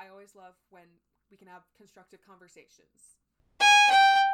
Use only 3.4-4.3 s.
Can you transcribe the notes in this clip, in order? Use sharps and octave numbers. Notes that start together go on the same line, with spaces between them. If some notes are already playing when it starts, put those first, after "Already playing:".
G#5
G5